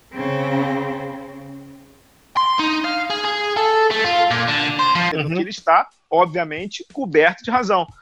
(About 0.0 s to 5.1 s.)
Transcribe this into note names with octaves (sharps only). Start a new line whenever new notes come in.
C#3 C4
C6
D#4
F5
G#4
G#4
A4
A3
F4
A#2
D3
C5
F3